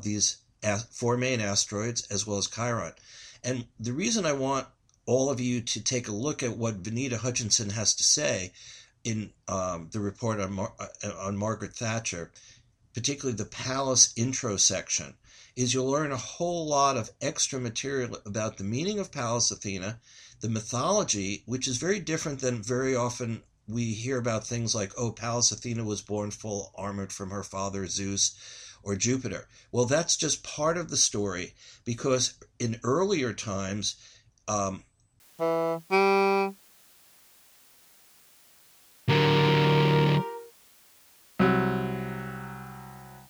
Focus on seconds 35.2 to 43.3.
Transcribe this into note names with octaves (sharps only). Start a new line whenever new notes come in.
E3
G3
D3 F#3 F4 G4 A#4
C2 F#3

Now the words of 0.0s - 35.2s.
these four main asteroids as well as Chiron. And the reason I want all of you to take a look at what Vanita Hutchinson has to say in um, the report on, Mar- uh, on Margaret Thatcher, particularly the Pallas intro section, is you'll learn a whole lot of extra material about the meaning of Pallas Athena, the mythology, which is very different than very often we hear about things like, oh, Pallas Athena was born full armored from her father Zeus or Jupiter. Well, that's just part of the story because in earlier times, um,